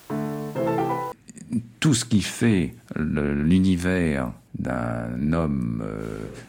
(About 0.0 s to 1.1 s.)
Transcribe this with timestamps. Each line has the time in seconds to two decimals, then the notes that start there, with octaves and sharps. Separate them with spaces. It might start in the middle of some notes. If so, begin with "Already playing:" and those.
0.10 D3 A3
0.55 C3 E3 A3 C4 C5
0.66 A4 A5
0.78 G4 G5
0.89 B4 B5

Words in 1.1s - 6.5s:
tout ce qui fait l'univers d'un homme